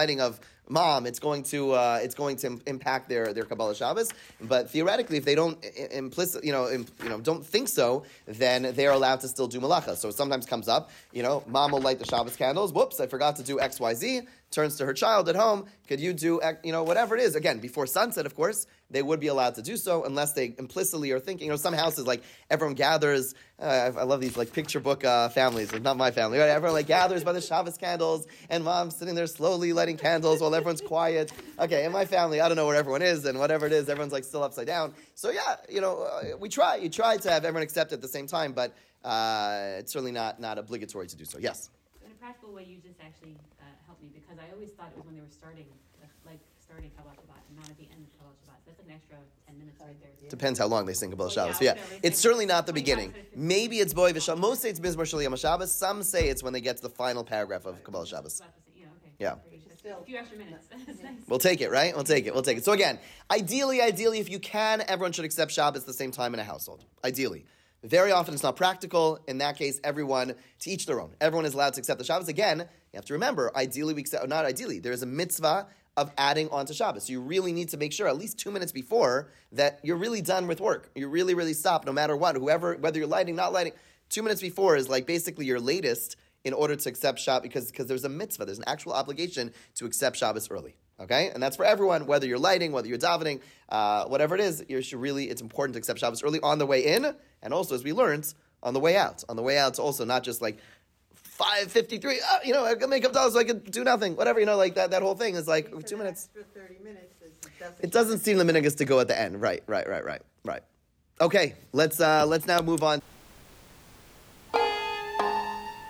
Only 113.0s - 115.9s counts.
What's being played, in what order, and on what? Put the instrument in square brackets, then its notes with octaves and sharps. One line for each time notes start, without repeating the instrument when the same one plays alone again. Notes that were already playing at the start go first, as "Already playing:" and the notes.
[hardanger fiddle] G#4 [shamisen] A#4 G#5 [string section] A5
[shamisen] G#3 [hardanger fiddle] A#5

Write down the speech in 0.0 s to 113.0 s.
of mom, it's going to uh, it's going to impact their their Kabbalah Shabbos. But theoretically, if they don't implicit, you know, you know, don't think so, then they are allowed to still do malacha. So it sometimes comes up, you know, mom will light the Shabbos candles. Whoops, I forgot to do X Y Z. Turns to her child at home. Could you do you know whatever it is? Again, before sunset, of course, they would be allowed to do so unless they implicitly are thinking. You know, some houses like everyone gathers. Uh, I, love these like picture book uh, families. Not my family. Right? Everyone like gathers by the Shabbos candles, and mom's sitting there slowly lighting candles while everyone's quiet. Okay, in my family, I don't know where everyone is, and whatever it is, everyone's like still upside down. So yeah, you know, uh, we try. You try to have everyone accept at the same time, but uh, it's certainly not not obligatory to do so. Yes. In a practical way, you just actually uh, helped me because I always thought it was when they were starting, like starting Kabbalah Shabbat and not at the end of Kabbalah Shabbat. So that's like an extra 10 minutes right there. Depends how long they sing Kabbalah Well, Shabbos. yeah, Yeah, whatever. it's certainly not the beginning. Maybe it's Boy V'Shal. Most say it's Mizmor Shal Yom Shabbos. Some say it's when they get to the final paragraph of Kabbalah Shabbos. About the same- Yeah, okay. Yeah. Great. Just Still- A few extra minutes. Nice. We'll take it, right? We'll take it. We'll take it. So again, ideally, ideally, if you can, everyone should accept Shabbos at the same time in a household. Ideally. Very often it's not practical. In that case, everyone, to each their own. Everyone is allowed to accept the Shabbos. Again, you have to remember, ideally, we accept, not ideally, there is a mitzvah of adding on to Shabbos. So you really need to make sure, at least two minutes before, that you're really done with work. You really, really stop, no matter what. Whoever, whether you're lighting, not lighting, two minutes before is like basically your latest in order to accept Shabbos, because, because there's a mitzvah, there's an actual obligation to accept Shabbos early. Okay? And that's for everyone, whether you're lighting, whether you're davening, uh, whatever it is, you should really, it's important to accept Shabbos early on the way in, and also, as we learned, on the way out. On the way out, it's also not just like, 553, oh, you know, I can make up dollars so I could do nothing. Whatever, you know, like that, that whole thing is like two minutes. Thirty minutes, it doesn't. It doesn't seem the minhag to go at the end. Right, right, right, right, right. Okay, let's uh, let's now move on.